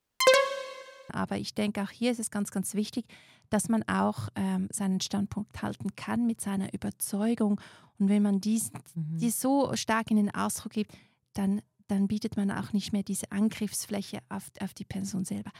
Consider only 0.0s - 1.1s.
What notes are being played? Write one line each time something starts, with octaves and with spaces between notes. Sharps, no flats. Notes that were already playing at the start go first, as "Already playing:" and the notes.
C6
C5
C#5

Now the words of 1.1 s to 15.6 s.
Aber ich denke, auch hier ist es ganz, ganz wichtig, dass man auch ähm, seinen Standpunkt halten kann mit seiner Überzeugung. Und wenn man dies, Mhm. die so stark in den Ausdruck gibt, dann, dann bietet man auch nicht mehr diese Angriffsfläche auf, auf die Person selber.